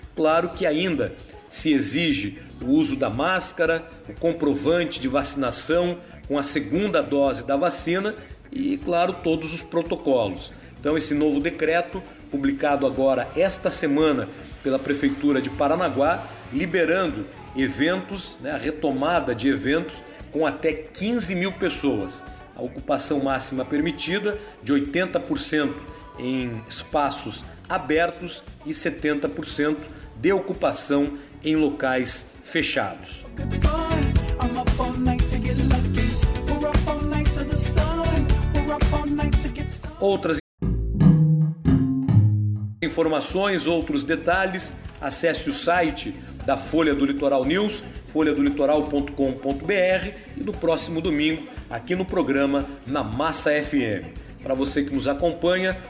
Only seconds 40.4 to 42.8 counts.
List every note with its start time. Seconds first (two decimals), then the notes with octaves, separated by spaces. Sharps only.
40.62 A1
41.00 D#3 E3
41.65 C#3 C4
42.08 G#2